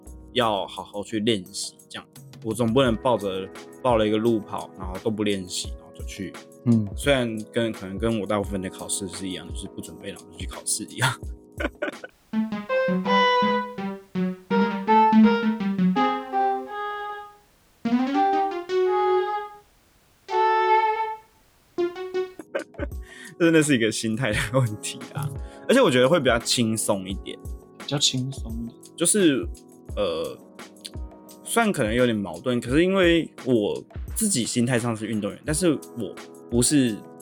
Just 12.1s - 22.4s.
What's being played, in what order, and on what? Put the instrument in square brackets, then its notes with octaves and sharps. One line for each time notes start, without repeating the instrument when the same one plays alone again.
[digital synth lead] A3
G#3
[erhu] C5
[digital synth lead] F#3
[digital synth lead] G3 [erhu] B4
[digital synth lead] G#3
G3
F#3
[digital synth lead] G3 [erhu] A#4
[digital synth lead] G#3
G3
[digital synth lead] A3 [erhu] A4
[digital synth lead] A3
[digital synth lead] G#3 [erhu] A#4
[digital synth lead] A3
G3
F#3
[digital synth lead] C4 [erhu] G#4
[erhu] G4
G#4
[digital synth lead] A#3
B3
C4
C#4
[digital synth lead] D4 [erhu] G4
[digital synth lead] D#4
F4
F#4
[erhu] G#4
[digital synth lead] G4
[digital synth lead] F#4 [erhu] A4
[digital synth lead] F4
F#4
F#4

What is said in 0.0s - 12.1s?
要好好去练习，这样我总不能抱着报了一个路跑，然后都不练习，就去。嗯，虽然跟可能跟我大部分的考试是一样，就是不准备然后就去考试一样，